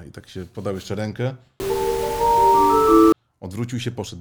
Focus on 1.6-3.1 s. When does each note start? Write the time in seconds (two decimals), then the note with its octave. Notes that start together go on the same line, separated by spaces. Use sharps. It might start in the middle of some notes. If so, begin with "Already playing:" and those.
Already playing: G4
1.69 A#4 A5
1.86 A#4
2.03 D5 A5
2.19 A#4 A#5
2.37 G4 A#5
2.54 D4 D6
2.70 A4 E6
2.87 E4 D6